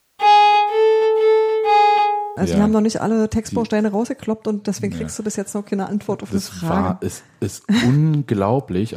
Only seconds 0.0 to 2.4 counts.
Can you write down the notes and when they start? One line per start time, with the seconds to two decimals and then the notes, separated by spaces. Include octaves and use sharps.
0.21 G#4
0.70 A4
1.18 A4
1.66 G#4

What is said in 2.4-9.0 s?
Also Ja. die haben noch nicht alle Textbausteine rausgekloppt und deswegen Ja. kriegst du bis jetzt noch keine Antwort auf eine das Frage. war, es ist unglaublich.